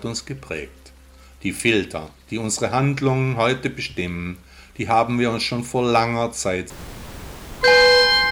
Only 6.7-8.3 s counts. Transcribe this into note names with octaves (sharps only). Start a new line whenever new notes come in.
B4 G#5 C6 G6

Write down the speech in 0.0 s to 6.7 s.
uns geprägt. Die Filter, die unsere Handlungen heute bestimmen, die haben wir uns schon vor langer Zeit